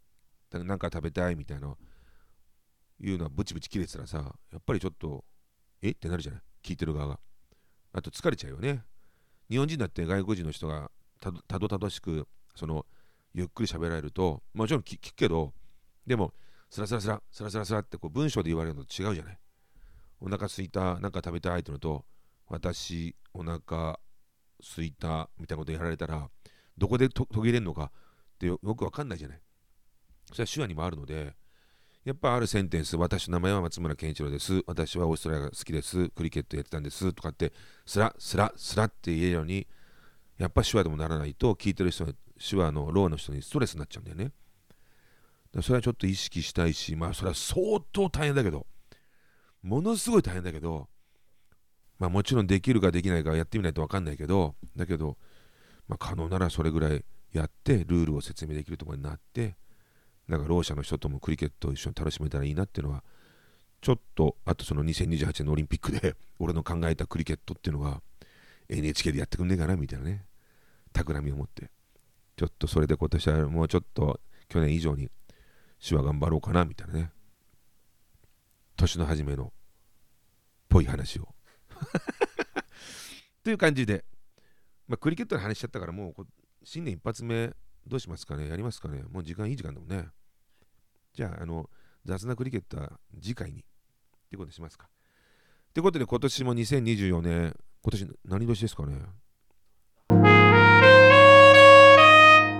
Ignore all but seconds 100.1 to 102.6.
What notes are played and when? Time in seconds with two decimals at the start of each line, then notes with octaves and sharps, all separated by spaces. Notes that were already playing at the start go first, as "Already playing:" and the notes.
Already playing: G#2 F3 A#3
100.24 G#4
100.52 A#4
100.81 C5
101.10 C#5
101.54 C#5
101.98 D#5